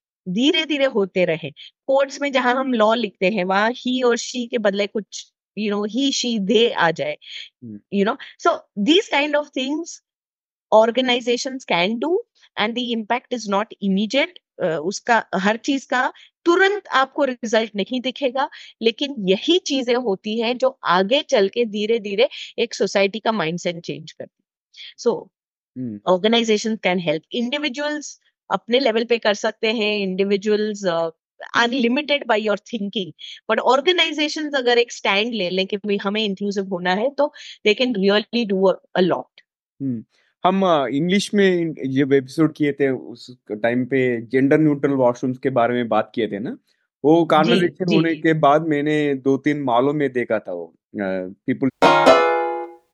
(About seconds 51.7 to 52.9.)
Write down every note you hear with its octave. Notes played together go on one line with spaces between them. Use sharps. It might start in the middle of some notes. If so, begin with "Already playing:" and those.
D#3 C#4 D#4 F4
F4 G#4 B4 D5 E5